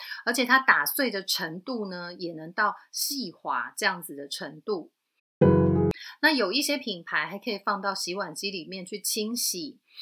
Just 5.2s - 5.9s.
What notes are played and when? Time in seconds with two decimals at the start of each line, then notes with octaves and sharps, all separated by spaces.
5.41 F#2 C#3 E3 B4
5.76 G#4